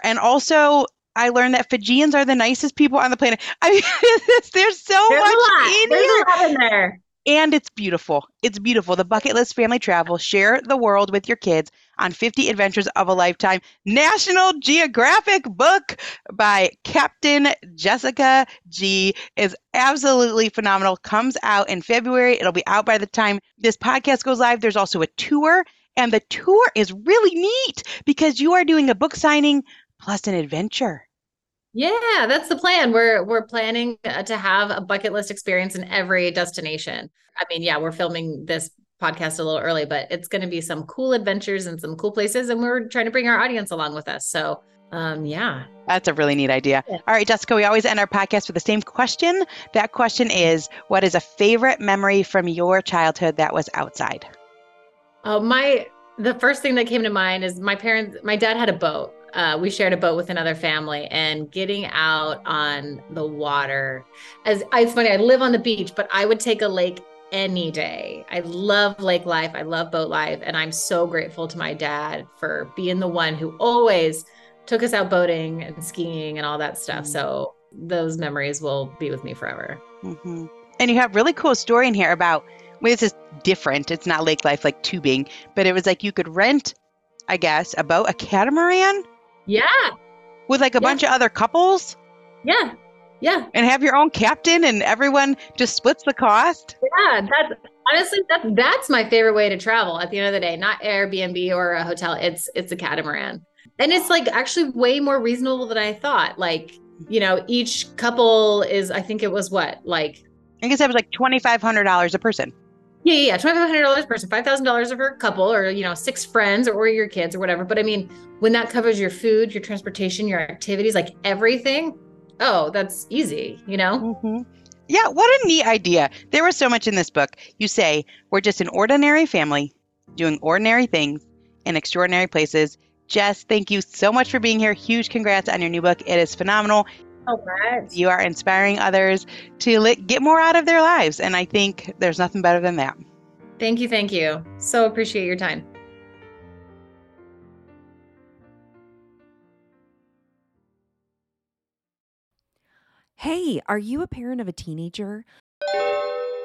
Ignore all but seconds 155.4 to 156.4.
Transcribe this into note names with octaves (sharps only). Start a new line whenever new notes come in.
D5
G5
G#4
B4